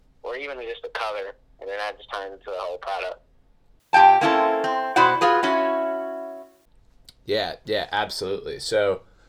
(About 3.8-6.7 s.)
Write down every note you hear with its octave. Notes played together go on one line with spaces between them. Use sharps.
A#2 G4 F#5 G5 A5
A#3 C4 C#4 E4 F4 A4
C4
B2 E4 F#4 C5 D5 F#5
F4 F#4 G#4 B4
C#4 E4 F#4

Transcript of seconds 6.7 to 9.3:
Yeah, yeah, absolutely. So